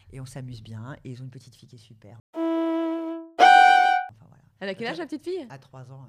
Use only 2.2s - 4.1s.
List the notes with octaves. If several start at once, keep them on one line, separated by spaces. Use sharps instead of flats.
E4
F#5 G5